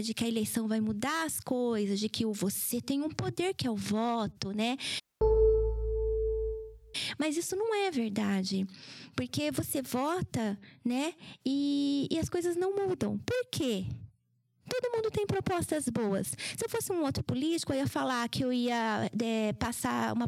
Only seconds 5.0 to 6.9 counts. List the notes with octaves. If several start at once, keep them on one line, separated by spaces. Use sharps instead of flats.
A1 A4